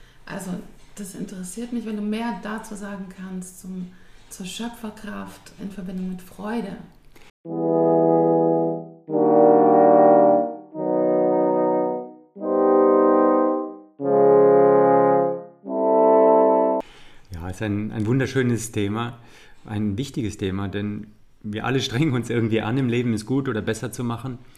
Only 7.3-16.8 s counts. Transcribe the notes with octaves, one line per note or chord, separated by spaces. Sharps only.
E3 G3 B3 E4 G#4
D#3 G3 A#3 D4 F#4
D#3 F#3 B3 D#4
G3 B3 D#4 G4 C5
C#3 F3 G#3
G3 C4 E4 A4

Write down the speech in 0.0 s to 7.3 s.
Also das interessiert mich, wenn du mehr dazu sagen kannst zum, zur Schöpferkraft in Verbindung mit Freude.